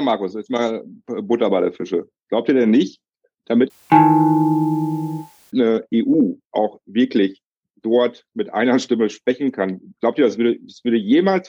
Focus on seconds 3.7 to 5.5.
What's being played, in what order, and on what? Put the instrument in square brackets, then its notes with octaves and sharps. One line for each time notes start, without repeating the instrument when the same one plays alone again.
[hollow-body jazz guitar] D#3 E3 [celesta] G#5 A5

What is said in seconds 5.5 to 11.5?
eine EU auch wirklich dort mit einer Stimme sprechen kann, glaubt ihr, das würde, das würde jemals